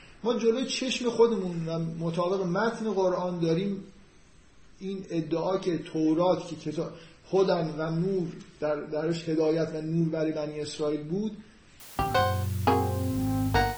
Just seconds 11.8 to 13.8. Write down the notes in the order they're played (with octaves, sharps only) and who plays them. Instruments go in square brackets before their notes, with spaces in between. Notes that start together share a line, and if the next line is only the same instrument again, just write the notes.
[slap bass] A1 D3 C4 [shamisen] G4
[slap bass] F#2 A#2 [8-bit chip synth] C5 F#5
[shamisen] F#3 A#3 G#4 [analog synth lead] C4
[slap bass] G#1 F2
[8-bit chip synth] G1 F#5 A#5 [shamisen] A#3